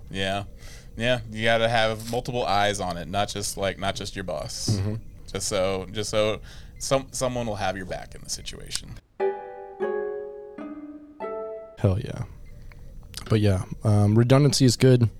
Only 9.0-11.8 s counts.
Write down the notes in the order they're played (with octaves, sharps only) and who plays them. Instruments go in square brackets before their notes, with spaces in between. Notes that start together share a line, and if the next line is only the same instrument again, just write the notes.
[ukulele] G4 B4 D5 G#5
F#4 G#4 C#5
D4 D#4
A4 E5 A5